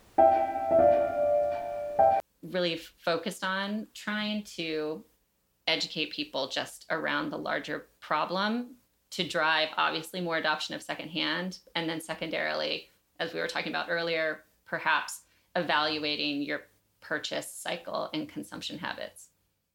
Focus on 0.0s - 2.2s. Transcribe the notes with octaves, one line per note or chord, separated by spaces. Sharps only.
E5 G5
E5
D5 F5
E5 G5